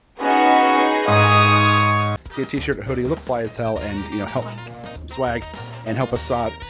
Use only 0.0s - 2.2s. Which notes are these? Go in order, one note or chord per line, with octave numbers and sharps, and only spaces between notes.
B3 C#4 D#4 F#4 G#4 B4
G#2 C#5 D#6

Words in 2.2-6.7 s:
get a t-shirt, a hoodie, look fly as hell, and you know help swag and help us out.